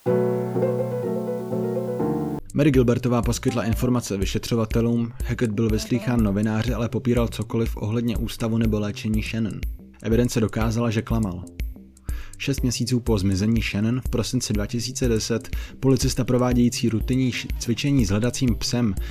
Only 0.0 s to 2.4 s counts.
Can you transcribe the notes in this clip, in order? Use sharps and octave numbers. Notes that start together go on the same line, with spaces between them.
B2 F#3 A3 B4
B2 F#3 A3 A#4
C5
B4
C5
B4
B2 F#3 A3 A#4
C5
B4
F#4
B2 F#3 A3 C5
A#4
C5
B4
D#2 D3 F3 A3 A#4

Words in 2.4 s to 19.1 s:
Mary Gilbertová poskytla informace vyšetřovatelům, Hackett byl vyslýchán novináři, ale popíral cokoliv ohledně ústavu nebo léčení Shannon. Evidence dokázala, že klamal. Šest měsíců po zmizení Shannon v prosinci 2010 policista provádějící rutinní cvičení s hledacím psem